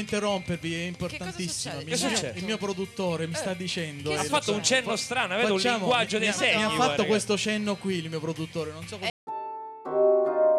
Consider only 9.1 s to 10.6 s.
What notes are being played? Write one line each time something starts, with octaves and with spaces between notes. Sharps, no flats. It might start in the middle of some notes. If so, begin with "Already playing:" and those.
A4 A5
D#3 C4 F#4 G4
D#4 F4 C5 D5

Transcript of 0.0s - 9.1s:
interrompervi, è importantissimo. succede? Mi- Che succede? Il mio produttore mi sta dicendo. eh, Ha fatto un cenno strano, vedo un facciamo- linguaggio mi- dei mi- segni. Mi ha guarda, fatto che- questo cenno qui il mio produttore, non so cosa